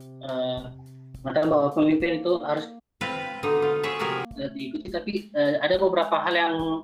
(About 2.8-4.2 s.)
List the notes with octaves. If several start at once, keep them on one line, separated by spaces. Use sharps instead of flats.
C4 F4 B4
B2 D3 D#4 D#5
F4
G#4 C#5 E5
C3 F3 F#4 G#4 A#4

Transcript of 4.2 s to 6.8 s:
uh, diikuti, tapi uh, ada beberapa hal yang